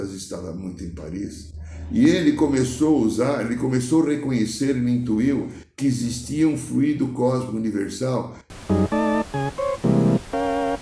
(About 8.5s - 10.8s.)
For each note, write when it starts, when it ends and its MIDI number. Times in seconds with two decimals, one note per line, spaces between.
8.70 8.86 42
8.70 8.86 55
8.70 8.86 63
8.70 8.86 68
8.92 9.21 57
8.92 9.21 63
8.92 9.21 74
8.92 9.21 81
9.34 9.49 49
9.34 9.49 68
9.34 9.49 80
9.58 9.75 72
9.58 9.75 73
9.84 10.17 48
9.84 10.17 52
9.84 10.17 55
9.84 10.17 56
9.84 10.17 58
10.33 10.75 61
10.33 10.75 70
10.33 10.75 77
10.33 10.75 79